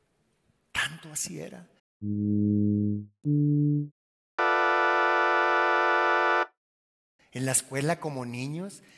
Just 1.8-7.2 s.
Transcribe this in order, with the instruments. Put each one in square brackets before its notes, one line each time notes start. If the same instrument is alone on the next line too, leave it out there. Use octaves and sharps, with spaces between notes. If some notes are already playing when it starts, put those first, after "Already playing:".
[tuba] G#2
D3
[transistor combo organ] F4 A4 B4 D5 E5 F#5